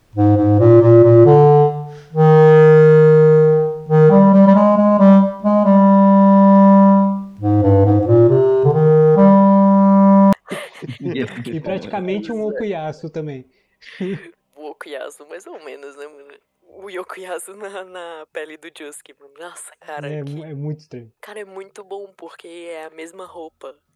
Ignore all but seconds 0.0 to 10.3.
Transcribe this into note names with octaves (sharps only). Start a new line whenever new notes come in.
G#2
G#2
A#2
A#2
A#2
D3
D#3
D#3
G3
G3
G3
G#3
G#3
G3
G#3
G3
G#2
G2
G#2
G#2
A#2
C3
D3
D#3
G3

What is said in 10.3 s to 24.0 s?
E praticamente um Okuyasu também. O Okuyasu, mais ou menos, né, mano? O Yokuyasu na, na pele do Josuke, mano. Nossa, cara. É, que- é muito estranho. Cara, é muito bom porque é a mesma roupa.